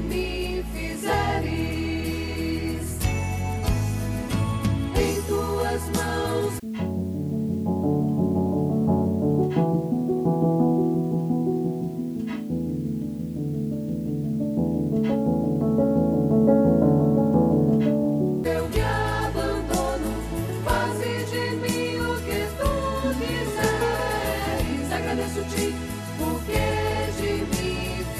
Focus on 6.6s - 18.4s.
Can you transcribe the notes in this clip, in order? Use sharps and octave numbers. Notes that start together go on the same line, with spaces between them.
A3
F#2
F#2
D3
A3
F#2
F#2
D3
A3
F#2
F#2
D3
A3
F#2
F#2
D3
F#4
E3
E3
B3
F#4
E3
E3
B3
F#4
E3
E3
B3
F#4
E3
E3
B3
A3
D4
E2
D3
A3
D4
E2
D3
A3
D4
E2
D3
A3
D4
E2
D3
A3
C#4
E2
D3
A3
C#4
E2
D3
A3
C#4
E2
D3
A3
C#4
E2
D3
A3
D4
D3
F#3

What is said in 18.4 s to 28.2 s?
eu me